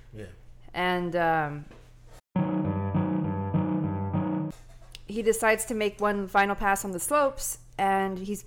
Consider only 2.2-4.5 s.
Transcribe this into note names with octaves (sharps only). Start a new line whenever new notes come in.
D#3 F#3
G2
D#3 F#3
G2
D#3 F#3
G2
D#3 F#3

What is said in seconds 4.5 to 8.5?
he decides to make one final pass on the slopes and he's